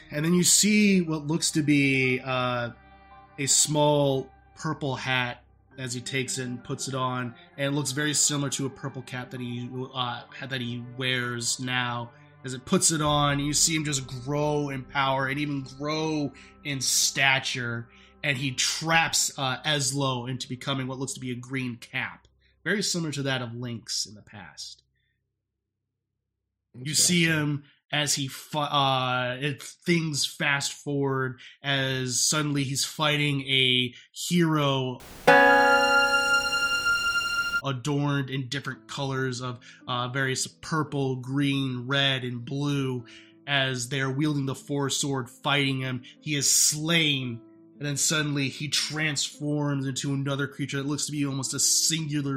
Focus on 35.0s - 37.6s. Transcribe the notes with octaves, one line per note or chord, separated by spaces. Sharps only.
B3 C#4 F6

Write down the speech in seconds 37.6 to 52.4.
adorned in different colors of uh, various purple, green, red, and blue. As they're wielding the four sword, fighting him, he is slain, and then suddenly he transforms into another creature that looks to be almost a singular